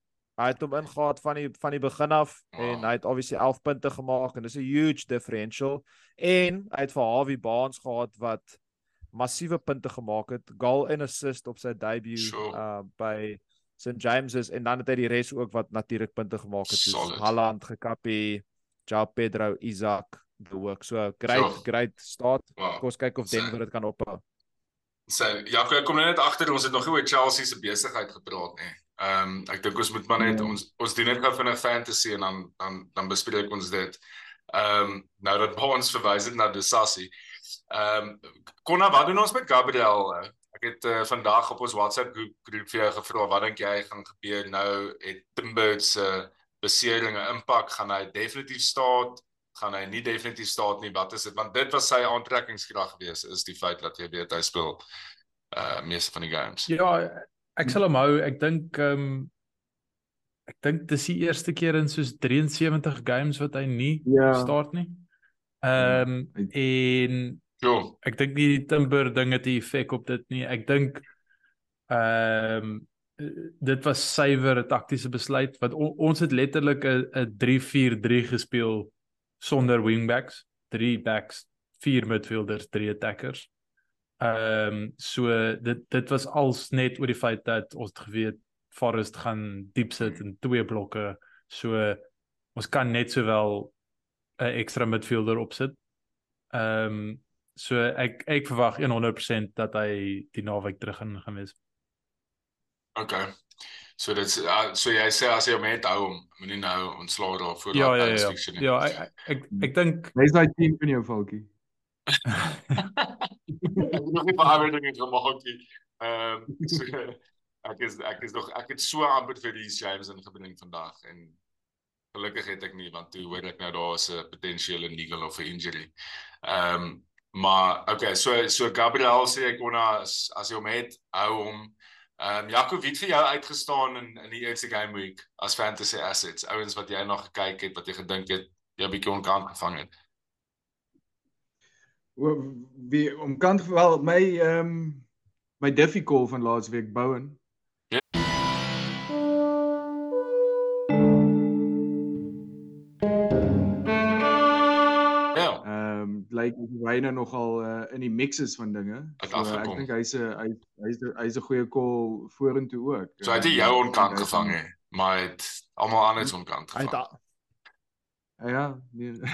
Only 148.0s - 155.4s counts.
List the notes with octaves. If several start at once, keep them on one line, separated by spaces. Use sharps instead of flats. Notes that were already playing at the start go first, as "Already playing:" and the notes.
C2 D3 E3 C4 B5
D4
B4
D3 G#3 D4 A4
G#3
D#2 C3
G2 C#3
A3
D4